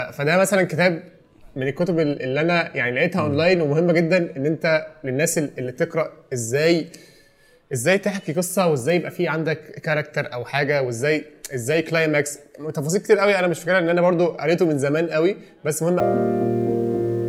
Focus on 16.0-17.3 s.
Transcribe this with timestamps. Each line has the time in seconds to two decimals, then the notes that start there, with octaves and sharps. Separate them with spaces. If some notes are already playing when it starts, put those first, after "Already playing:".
Already playing: A#2 G3 A#3 C5 D5 D#5 F5
16.14 A#3
16.41 A#2
16.67 A#3
16.94 A#2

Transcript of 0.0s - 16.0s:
فده مثلا كتاب من الكتب ال- اللي أنا يعني لقيتها أونلاين ومهمة جدا إن أنت للناس ال- اللي تقرأ إزاي إزاي تحكي قصة وإزاي يبقى في عندك character أو حاجة وازاي إزاي climax تفاصيل كتير قوي أنا مش فاكرها ان أنا برضو قريته من زمان قوي بس مهم